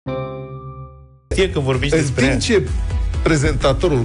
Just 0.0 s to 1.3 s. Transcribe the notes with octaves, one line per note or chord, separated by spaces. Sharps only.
C#2 C3 C4 D6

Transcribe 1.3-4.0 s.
Știe că vorbiți În despre timp ea. ce prezentatorul,